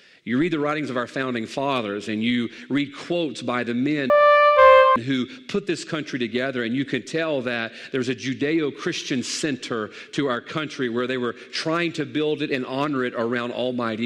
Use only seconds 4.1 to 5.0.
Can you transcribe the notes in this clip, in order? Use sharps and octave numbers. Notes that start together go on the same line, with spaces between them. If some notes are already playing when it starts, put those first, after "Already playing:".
Already playing: D5
C5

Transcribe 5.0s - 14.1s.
who put this country together, and you can tell that there's a Judeo Christian center to our country where they were trying to build it and honor it around Almighty